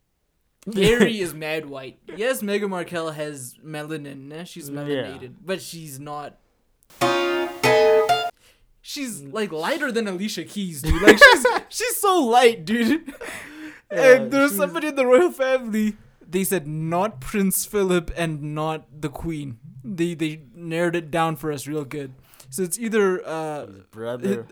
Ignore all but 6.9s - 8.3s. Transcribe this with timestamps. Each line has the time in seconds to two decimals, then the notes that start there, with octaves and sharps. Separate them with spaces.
7.01 C#4 D#4 F4
7.63 A4 B4 D#5 G#5
8.09 F5